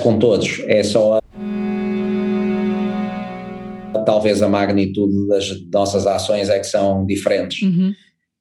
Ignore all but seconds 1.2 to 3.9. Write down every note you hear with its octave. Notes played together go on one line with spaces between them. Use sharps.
B2 F#3 G#3